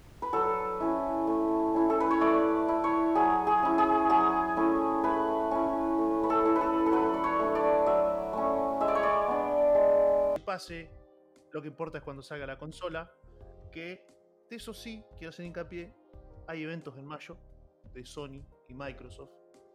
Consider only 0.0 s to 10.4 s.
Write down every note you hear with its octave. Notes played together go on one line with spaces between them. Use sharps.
B4
F#3 A4
C#4 E4
A3
C#4 E4
A4
B4
C#5
A3 D5
E4
C#5
F#3 G#4
G#4
C#4 E4
G#4
F#3 G#4
A3 C#4 E4
A3 B4
C#4 E4
A3
B4
A4
E4
B4
A4
A4
F#3 B4
D5
C#5
A3 D4
D5
F#3 E5
A3 C#4
G#3 E5
D5
C#5
D5
B3 D4
G#3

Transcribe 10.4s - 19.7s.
y pase, lo que importa es cuando salga la consola, que de eso sí, quiero hacer hincapié, hay eventos en mayo de Sony y Microsoft.